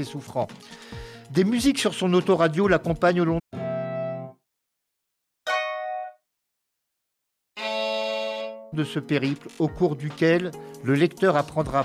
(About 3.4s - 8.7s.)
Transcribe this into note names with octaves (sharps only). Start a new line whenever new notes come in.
C3 F3 A#3 E5
D#5 F#5 C#6
A3 C#5